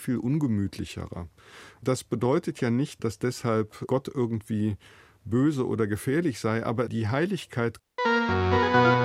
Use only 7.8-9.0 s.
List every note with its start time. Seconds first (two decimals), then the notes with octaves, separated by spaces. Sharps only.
7.98 B4
8.05 A#3 A#4
8.29 F#2
8.52 B3 A#4
8.63 G#4
8.74 B2 F#4
8.85 F4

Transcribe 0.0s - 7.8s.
viel ungemütlicherer. Das bedeutet ja nicht, dass deshalb Gott irgendwie böse oder gefährlich sei, aber die Heiligkeit